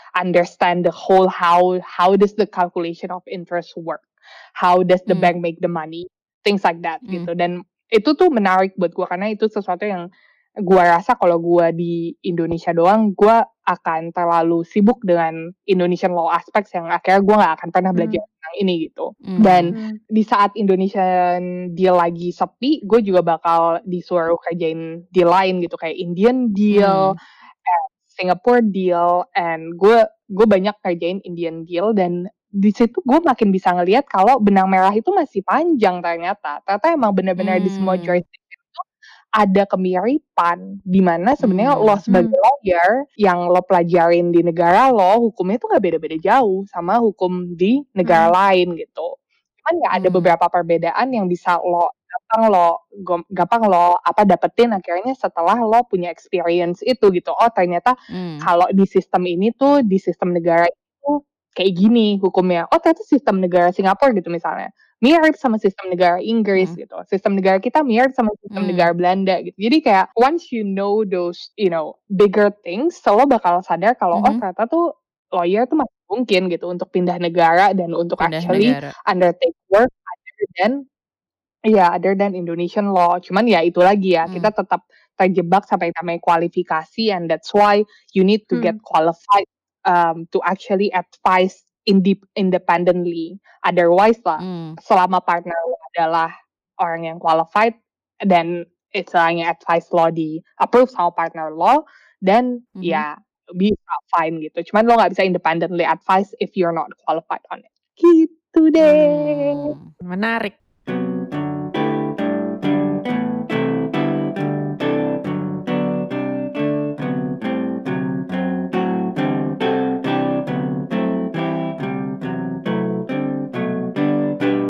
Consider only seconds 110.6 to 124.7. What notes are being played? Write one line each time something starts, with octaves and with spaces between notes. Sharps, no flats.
C3 F#3 B3
F#2 D3 F#3
D3 A3 E4 G4 B4
A2 G3 D4
F#2 D3 G3 D4
A2 E3 B3
C2 C3 E3 A3 E4
D3 G3 B3 E4
D2 D3 G3
C3 E3 G3 D4 A4
G2 D3 F#3
D3 F#3 B3 D4
C3 G3 D4
D3 A3 D4
D2 C3 F#3 B3
A2 G3 C4
D2 C3 F#3
F#2 F#3 C4
A2 F#3 C4 F#4
E2 D3 G3 C4
C3 G3 C4 F#4 A4
C3 E3 G3 D4 G4
D2 C3 F#3 B3
G2 F#3 A3 C4 E4
E3 G3 C4 E4 G4
D2 C3 G3
E2 C3 F#3
C3 F#3 A3 E4 B4
D3 G3 C4
C2 B2 F#3 A3
D3 G3 B3 D4
B2 G3 D4 G4 B4